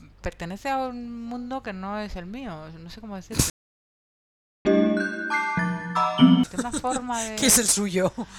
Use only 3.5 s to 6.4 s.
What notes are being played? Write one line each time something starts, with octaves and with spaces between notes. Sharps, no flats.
G3 A3 D4 E4 G4 D#5
F#6 G6
A5 D6 F#6 G6 C7
F3 A6
D#5 F#5 A#5 B5 D6 E6
F3 G3 B3 C4 F#7 G7